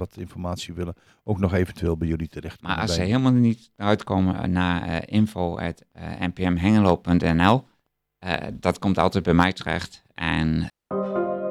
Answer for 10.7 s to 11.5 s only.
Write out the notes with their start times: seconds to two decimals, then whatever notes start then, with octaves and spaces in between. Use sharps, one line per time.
10.91 G3 C5 D#5
11.16 F4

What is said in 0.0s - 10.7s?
wat informatie willen, ook nog eventueel bij jullie terecht. Maar als ze helemaal niet uitkomen naar uh, info.npmhengelo.nl, uh, dat komt altijd bij mij terecht en